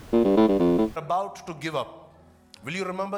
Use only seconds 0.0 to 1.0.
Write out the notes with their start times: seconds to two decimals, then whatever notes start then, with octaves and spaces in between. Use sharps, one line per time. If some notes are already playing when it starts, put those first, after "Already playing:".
0.13 A#2
0.25 G2
0.37 A2
0.48 G2
0.59 F2
0.78 A2